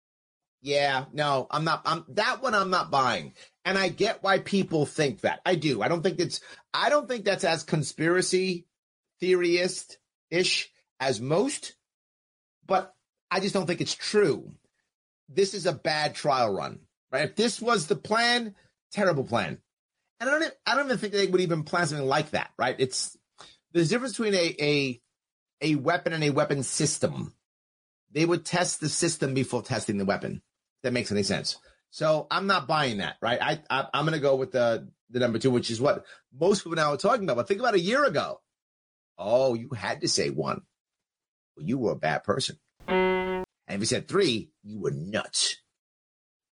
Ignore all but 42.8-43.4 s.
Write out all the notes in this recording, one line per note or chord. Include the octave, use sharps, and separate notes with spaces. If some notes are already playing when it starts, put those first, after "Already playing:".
F#3